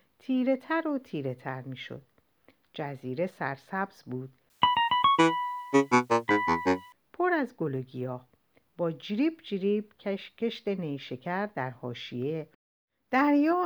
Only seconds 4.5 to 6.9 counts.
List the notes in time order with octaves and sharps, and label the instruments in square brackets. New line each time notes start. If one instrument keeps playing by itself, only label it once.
[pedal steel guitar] B5
A#5
B5
C#6
[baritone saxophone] E3 [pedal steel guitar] B5
[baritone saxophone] C#3
B2
A#2
[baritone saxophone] G#2 [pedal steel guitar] B5
[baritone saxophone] E2
F#2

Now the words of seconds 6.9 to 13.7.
پر از گل و گیاه. با جریب جریب کش کشت نیشکر در حاشیه. دریا